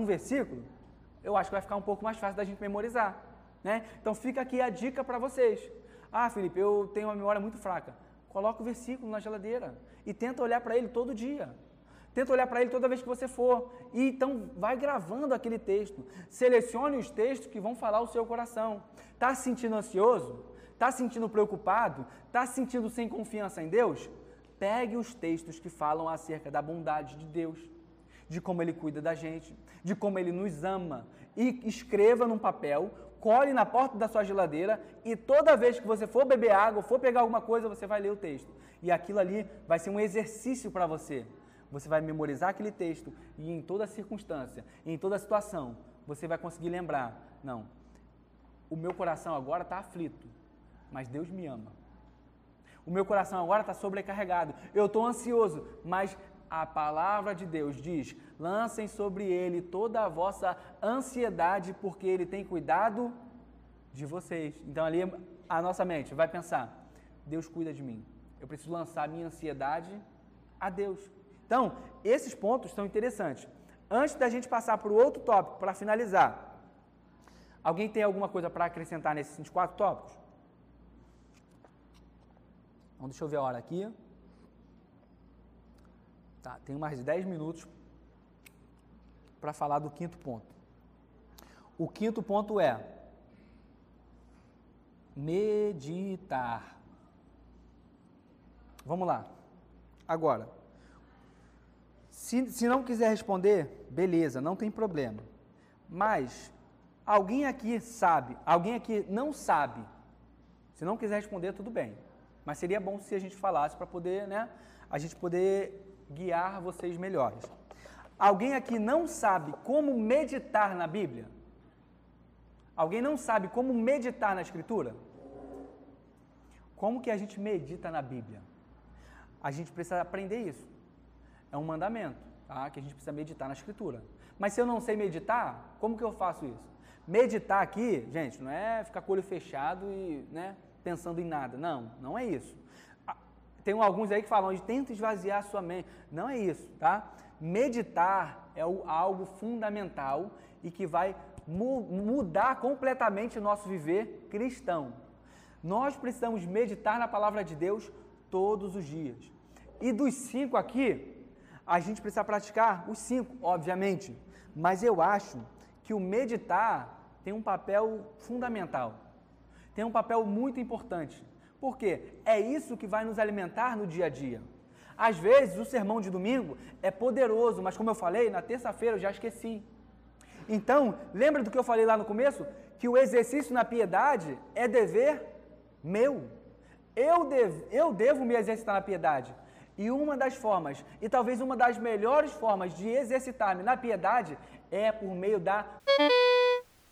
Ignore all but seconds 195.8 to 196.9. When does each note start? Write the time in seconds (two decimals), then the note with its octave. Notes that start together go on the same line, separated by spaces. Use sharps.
195.88 C#5
195.99 D4
196.09 B4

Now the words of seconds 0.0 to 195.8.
um versículo, eu acho que vai ficar um pouco mais fácil da gente memorizar, né? Então fica aqui a dica para vocês. Ah, Felipe, eu tenho uma memória muito fraca. Coloca o versículo na geladeira e tenta olhar para ele todo dia. Tenta olhar para ele toda vez que você for. E então vai gravando aquele texto. Selecione os textos que vão falar o seu coração. Está se sentindo ansioso? Está se sentindo preocupado? Está se sentindo sem confiança em Deus? Pegue os textos que falam acerca da bondade de Deus, de como Ele cuida da gente, de como Ele nos ama. E escreva num papel, colhe na porta da sua geladeira e toda vez que você for beber água, for pegar alguma coisa, você vai ler o texto. E aquilo ali vai ser um exercício para você você vai memorizar aquele texto e em toda circunstância, em toda situação, você vai conseguir lembrar: não, o meu coração agora está aflito, mas Deus me ama. O meu coração agora está sobrecarregado, eu estou ansioso, mas a palavra de Deus diz: lancem sobre ele toda a vossa ansiedade, porque ele tem cuidado de vocês. Então ali a nossa mente vai pensar: Deus cuida de mim. Eu preciso lançar minha ansiedade a Deus. Então, esses pontos são interessantes. Antes da gente passar para o outro tópico, para finalizar, alguém tem alguma coisa para acrescentar nesses quatro tópicos? Então, deixa eu ver a hora aqui. Tá, tenho mais de 10 minutos para falar do quinto ponto. O quinto ponto é meditar. Vamos lá. Agora, se, se não quiser responder, beleza, não tem problema. Mas alguém aqui sabe, alguém aqui não sabe. Se não quiser responder, tudo bem. Mas seria bom se a gente falasse para poder, né, a gente poder guiar vocês melhores. Alguém aqui não sabe como meditar na Bíblia? Alguém não sabe como meditar na Escritura? Como que a gente medita na Bíblia? A gente precisa aprender isso. É um mandamento, tá? Que a gente precisa meditar na Escritura. Mas se eu não sei meditar, como que eu faço isso? Meditar aqui, gente, não é ficar com o olho fechado e, né, pensando em nada. Não, não é isso. Tem alguns aí que falam, tenta esvaziar a sua mente. Não é isso, tá? Meditar é algo fundamental e que vai mu mudar completamente o nosso viver cristão. Nós precisamos meditar na palavra de Deus todos os dias. E dos cinco aqui, a gente precisa praticar os cinco, obviamente. Mas eu acho que o meditar tem um papel fundamental, tem um papel muito importante. Por quê? É isso que vai nos alimentar no dia a dia. Às vezes o sermão de domingo é poderoso, mas como eu falei, na terça-feira eu já esqueci. Então, lembra do que eu falei lá no começo? Que o exercício na piedade é dever meu. Eu devo, eu devo me exercitar na piedade. E uma das formas, e talvez uma das melhores formas de exercitar-me na piedade é por meio da